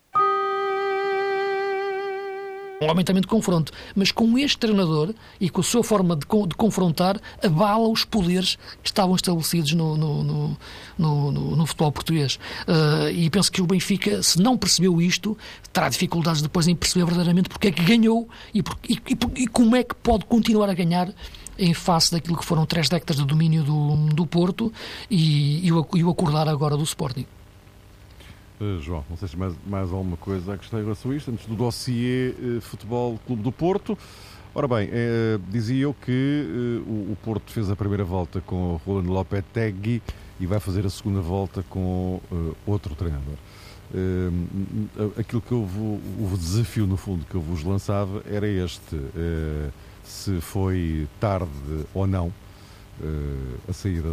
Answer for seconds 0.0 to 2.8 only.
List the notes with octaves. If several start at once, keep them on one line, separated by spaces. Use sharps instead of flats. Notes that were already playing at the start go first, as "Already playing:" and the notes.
G4 D#6